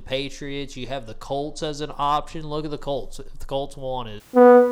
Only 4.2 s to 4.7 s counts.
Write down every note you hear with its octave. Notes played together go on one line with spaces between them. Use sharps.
B3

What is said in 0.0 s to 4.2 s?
Patriots. You have the Colts as an option. Look at the Colts. If the Colts wanted